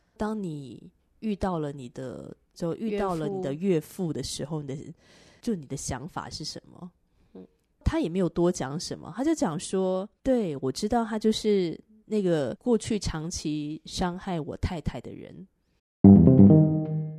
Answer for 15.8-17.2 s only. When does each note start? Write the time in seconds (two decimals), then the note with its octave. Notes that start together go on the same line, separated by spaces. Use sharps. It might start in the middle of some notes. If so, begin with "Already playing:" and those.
16.04 G2
16.16 E2
16.27 C3
16.39 G2
16.50 D#3